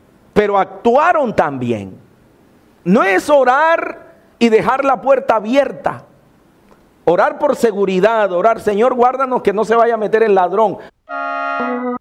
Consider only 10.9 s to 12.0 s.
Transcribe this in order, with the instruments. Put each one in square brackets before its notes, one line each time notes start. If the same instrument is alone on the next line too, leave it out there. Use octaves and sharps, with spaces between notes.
[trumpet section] C#4 D#5 F5
[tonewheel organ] B3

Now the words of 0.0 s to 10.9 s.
pero actuaron también. No es orar y dejar la puerta abierta. Orar por seguridad, orar, Señor, guárdanos que no se vaya a meter el ladrón.